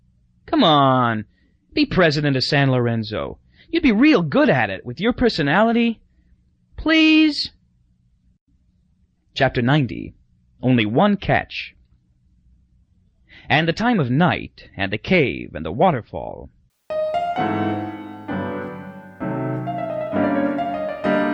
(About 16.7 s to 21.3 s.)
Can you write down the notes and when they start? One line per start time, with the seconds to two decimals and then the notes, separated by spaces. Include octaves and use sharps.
16.90 D#5
17.14 F5
17.36 G#2 E3 A3 C4 F#5
18.28 G2 D3 F#3 B3 D4 G5
19.20 C3 D#3 F#3 A3
19.67 F5
19.78 E5
19.90 D#5
20.01 E5
20.12 G2 D3 G3 A#3 C#4 D#5
20.24 D5
20.35 C#5
20.58 F5
20.74 D#5
20.89 D5
21.04 D3 G3 A#3 D4 D#5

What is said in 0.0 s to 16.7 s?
Come on, be president of San Lorenzo. You'd be real good at it with your personality. Please? Chapter 90. Only one catch. And the time of night, and the cave, and the waterfall,